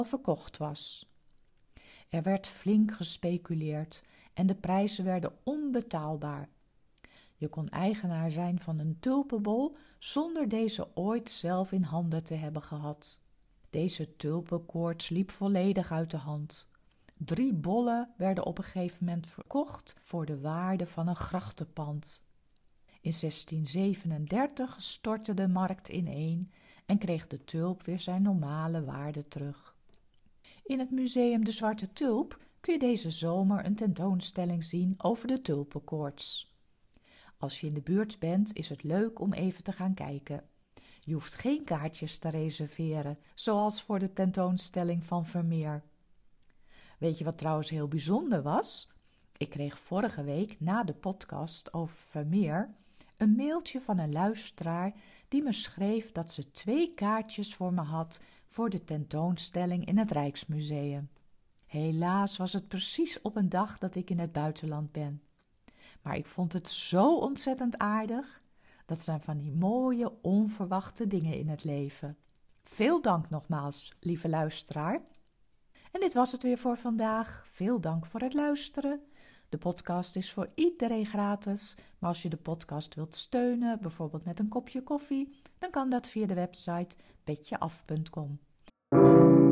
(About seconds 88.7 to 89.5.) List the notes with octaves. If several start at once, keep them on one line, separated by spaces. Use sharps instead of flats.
C#3 E3 G3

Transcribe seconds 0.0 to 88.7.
verkocht was. Er werd flink gespeculeerd en de prijzen werden onbetaalbaar. Je kon eigenaar zijn van een tulpenbol zonder deze ooit zelf in handen te hebben gehad. Deze tulpenkoorts liep volledig uit de hand. Drie bollen werden op een gegeven moment verkocht voor de waarde van een grachtenpand. In 1637 stortte de markt ineen en kreeg de tulp weer zijn normale waarde terug. In het museum De Zwarte Tulp kun je deze zomer een tentoonstelling zien over de tulpenkoorts. Als je in de buurt bent, is het leuk om even te gaan kijken. Je hoeft geen kaartjes te reserveren, zoals voor de tentoonstelling van Vermeer. Weet je wat trouwens heel bijzonder was? Ik kreeg vorige week na de podcast over Vermeer een mailtje van een luisteraar die me schreef dat ze twee kaartjes voor me had voor de tentoonstelling in het Rijksmuseum. Helaas was het precies op een dag dat ik in het buitenland ben. Maar ik vond het zo ontzettend aardig. Dat zijn van die mooie, onverwachte dingen in het leven. Veel dank nogmaals, lieve luisteraar. En dit was het weer voor vandaag. Veel dank voor het luisteren. De podcast is voor iedereen gratis, maar als je de podcast wilt steunen, bijvoorbeeld met een kopje koffie, dan kan dat via de website petjeaf.com.